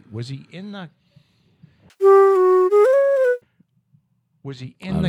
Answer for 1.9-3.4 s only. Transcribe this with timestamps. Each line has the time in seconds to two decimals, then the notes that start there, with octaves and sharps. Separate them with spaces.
2.01 G4
2.36 F#4
2.70 G#4
2.85 C5
2.93 C#5
3.17 C5
3.25 B4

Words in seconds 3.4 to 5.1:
Was he in the?